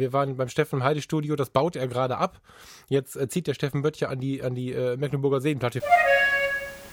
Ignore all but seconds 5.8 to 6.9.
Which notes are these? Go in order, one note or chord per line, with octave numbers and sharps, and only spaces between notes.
D5
F5
D#5
C#5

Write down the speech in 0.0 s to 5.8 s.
Wir waren beim Steffen im Heidestudio, das baut er gerade ab. Jetzt äh, zieht der Steffen Böttcher an die, an die äh, Mecklenburger Seenplatte.